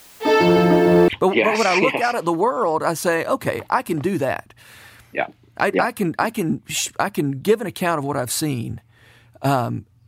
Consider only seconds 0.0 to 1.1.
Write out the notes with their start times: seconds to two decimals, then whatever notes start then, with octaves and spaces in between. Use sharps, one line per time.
0.24 D#4 A4
0.40 F3
0.54 F3 A4
0.70 D#4
0.85 F3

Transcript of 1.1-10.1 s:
But, but when I look yes. out at the world, I say, "Okay, I can do that." Yeah. I, Yeah. I can I can I can give an account of what I've seen, um,